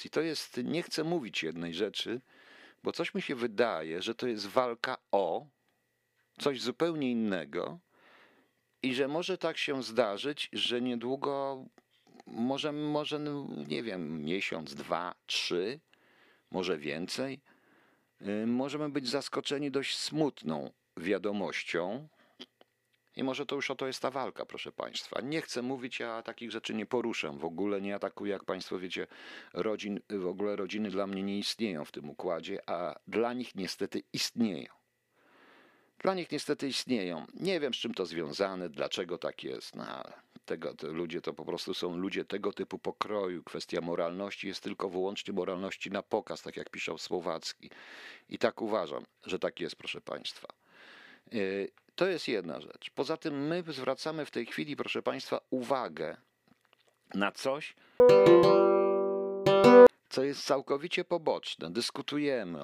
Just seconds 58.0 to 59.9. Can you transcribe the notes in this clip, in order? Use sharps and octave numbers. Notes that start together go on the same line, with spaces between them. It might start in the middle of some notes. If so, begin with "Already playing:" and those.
Already playing: B3
G3
F3
G3
G3
B3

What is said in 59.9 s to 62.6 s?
co jest całkowicie poboczne. Dyskutujemy